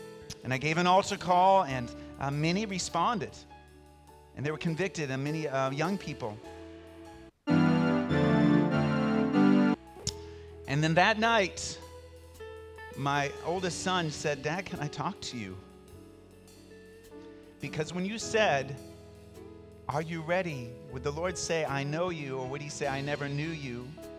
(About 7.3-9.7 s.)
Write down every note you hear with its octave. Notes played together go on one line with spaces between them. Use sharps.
G2 E3 B3 D4 F6
E2 D3 F3 A3 D4 A6
F2 D3 A3 C4 F6
D3 G3 B3 D4 F6